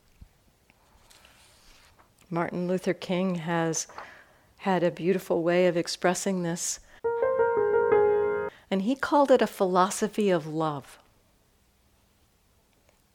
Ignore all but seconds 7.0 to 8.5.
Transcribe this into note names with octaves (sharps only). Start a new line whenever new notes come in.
A#4
C5
A#4
G#4
A#4
G#4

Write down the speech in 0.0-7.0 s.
Martin Luther King has had a beautiful way of expressing this